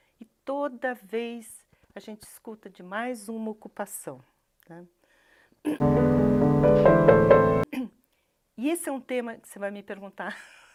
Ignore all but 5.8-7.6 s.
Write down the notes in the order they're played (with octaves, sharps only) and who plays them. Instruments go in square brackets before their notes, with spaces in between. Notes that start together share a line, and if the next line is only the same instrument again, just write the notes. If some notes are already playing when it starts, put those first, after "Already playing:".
Already playing: [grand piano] E2 D3 G#3
B3
G#3
D3
G#3 B4 D5
E3 C5 E5
A2 A4 C5
C4 A4 C5